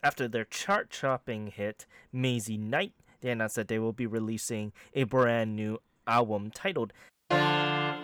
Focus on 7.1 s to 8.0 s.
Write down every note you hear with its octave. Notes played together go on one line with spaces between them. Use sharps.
D3 F3 F4